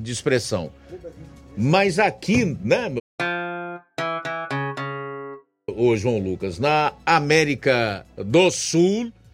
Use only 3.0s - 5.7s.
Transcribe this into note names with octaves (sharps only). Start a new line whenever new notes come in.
F3
E3
E3
C#3
C#3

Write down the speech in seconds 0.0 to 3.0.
de expressão. Mas aqui, né,